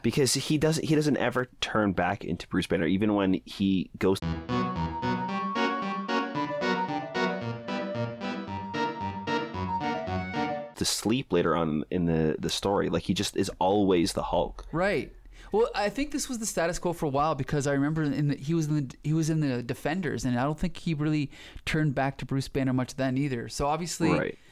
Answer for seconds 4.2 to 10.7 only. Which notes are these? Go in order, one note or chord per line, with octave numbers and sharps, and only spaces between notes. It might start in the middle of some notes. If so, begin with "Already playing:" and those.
E2
B2 F#3 C#6
E2 A#5
A#5
B2 F#3 A#5
A#5
G3 C#6
A#3 C#4 F#4
G3
A#3 C#4 F#4
D3 B5
D5
F#3 B3 F#4 A#4 F#5
A#5
D3 G5
E5
F#3 B3 F#4 A#4 E5
D5
A#2
G3 B3 E4
A#2
G3 B3 E4
G2 A#5
D3 A#3 E4 A#4
G2
D3 A#3 E4 A#4
F#2 B5
A#5
D3 A#3 F#5
E5
F#2 F#5
D3 A#3
D5